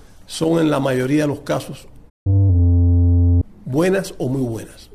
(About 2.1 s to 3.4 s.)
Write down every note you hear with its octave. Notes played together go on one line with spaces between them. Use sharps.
G2
F2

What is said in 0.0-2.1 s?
son en la mayoría de los casos